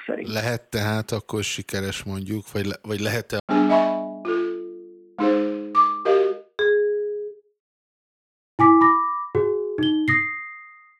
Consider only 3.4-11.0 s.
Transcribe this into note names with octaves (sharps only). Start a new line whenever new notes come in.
G3 B3 D4 G#4 G#5
D#5 E5 G#5 B5 C#6
F4 A4
G#3 D#4 G#4 C5
D6
F#4 G4 A#4 D#5 F5
G#4
E4 G#5 D6 B6
B5 D6 A#6
F#4 G#4
D#4 G7
D#6 A#6 C7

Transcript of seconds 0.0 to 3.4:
szerint. Lehet tehát akkor sikeres mondjuk, vagy, le, vagy lehet-e